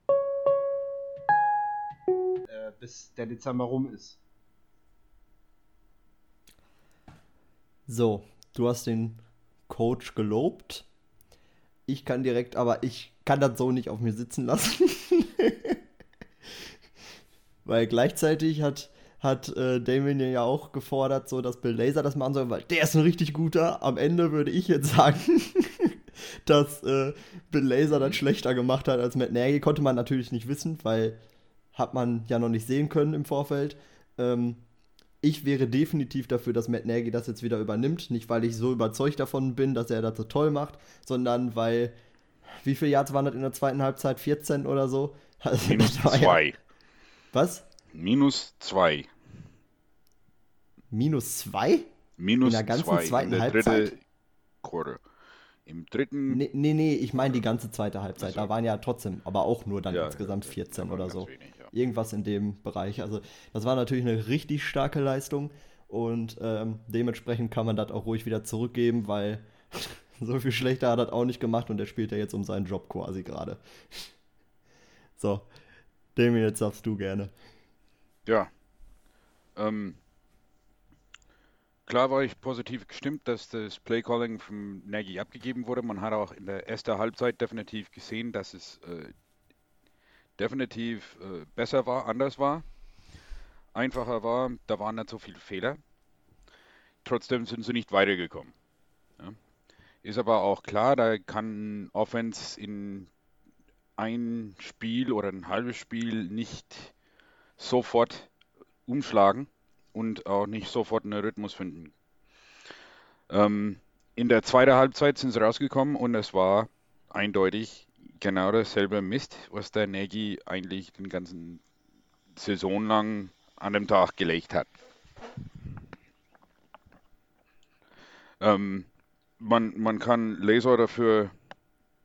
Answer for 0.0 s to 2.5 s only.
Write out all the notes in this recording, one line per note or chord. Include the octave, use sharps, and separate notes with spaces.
C#5
C#5
G#5
F#4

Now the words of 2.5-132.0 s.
äh, bis der Dezember rum ist. So, du hast den Coach gelobt. Ich kann direkt, aber ich kann das so nicht auf mir sitzen lassen. weil gleichzeitig hat, hat äh, Damien ja auch gefordert, so dass Bill Laser das machen soll, weil der ist ein richtig guter. Am Ende würde ich jetzt sagen, dass äh, Bill Laser das schlechter gemacht hat als Matt Nagy. Konnte man natürlich nicht wissen, weil hat man ja noch nicht sehen können im Vorfeld. Ähm, ich wäre definitiv dafür, dass Matt Nagy das jetzt wieder übernimmt. Nicht, weil ich so überzeugt davon bin, dass er das so toll macht, sondern weil, wie viele Yards waren das in der zweiten Halbzeit? 14 oder so? Also, das war ja- zwei. Was? Minus zwei. Minus zwei? Minus In der ganzen zwei. zweiten in der Halbzeit? dritte Quarter. Im dritten. Nee, nee, nee ich meine die ganze zweite Halbzeit. Ach so. Da waren ja trotzdem, aber auch nur dann Ja, insgesamt ja, 14 da waren oder so. wenig, ja. Irgendwas in dem Bereich. Also, das war natürlich eine richtig starke Leistung und ähm, dementsprechend kann man das auch ruhig wieder zurückgeben, weil so viel schlechter hat er das auch nicht gemacht und er spielt ja jetzt um seinen Job quasi gerade. So, Damien, jetzt darfst du gerne. Ja. Ähm, klar war ich positiv gestimmt, dass das Playcalling vom Nagy abgegeben wurde. Man hat auch in der ersten Halbzeit definitiv gesehen, dass es äh, definitiv äh, besser war, anders war, einfacher war. Da waren nicht so viele Fehler. Trotzdem sind sie nicht weitergekommen. Ja. Ist aber auch klar, da kann Offense in ein Spiel oder ein halbes Spiel nicht sofort umschlagen und auch nicht sofort einen Rhythmus finden. Ähm, in der zweiten Halbzeit sind sie rausgekommen und es war eindeutig genau dasselbe Mist, was der Nagy eigentlich den ganzen Saison lang an dem Tag gelegt hat. Ähm, man, man kann Laser dafür